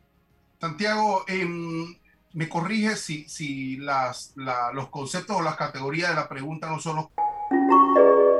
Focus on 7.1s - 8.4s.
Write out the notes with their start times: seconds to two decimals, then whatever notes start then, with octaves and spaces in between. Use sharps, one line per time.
7.18 G#5
7.51 C#4 F4
7.69 F#4 A#5 C#6
7.96 G#4 B4 D5 D#5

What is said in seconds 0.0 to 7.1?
Santiago, en me corrige si, si los conceptos o las categorías de la pregunta no son los